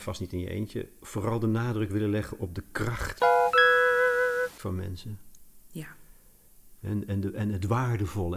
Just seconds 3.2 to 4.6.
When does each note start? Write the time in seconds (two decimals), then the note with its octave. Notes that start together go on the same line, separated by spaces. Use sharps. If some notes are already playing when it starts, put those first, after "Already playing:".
3.22 B4 F5 G#5
3.53 B4 E6 G#6